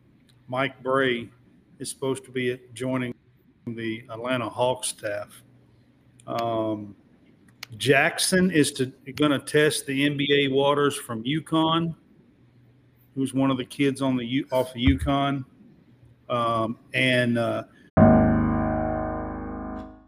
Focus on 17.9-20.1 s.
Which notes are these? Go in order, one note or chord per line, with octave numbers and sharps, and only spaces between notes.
G#1 D#2